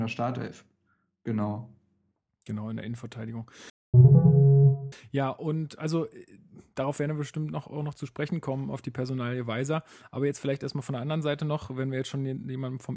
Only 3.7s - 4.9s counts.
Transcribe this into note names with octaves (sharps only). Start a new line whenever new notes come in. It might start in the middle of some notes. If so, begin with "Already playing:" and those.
B2
C#3
E3
C#3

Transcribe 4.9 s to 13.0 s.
Ja, und also darauf werden wir bestimmt noch auch noch zu sprechen kommen, auf die Personalie Weiser. Aber jetzt vielleicht erstmal von der anderen Seite noch, wenn wir jetzt schon jemanden vom